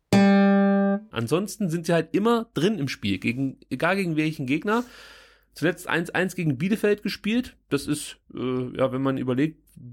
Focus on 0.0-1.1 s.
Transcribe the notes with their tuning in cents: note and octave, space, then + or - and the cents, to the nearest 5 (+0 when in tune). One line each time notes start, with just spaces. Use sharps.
G3 +15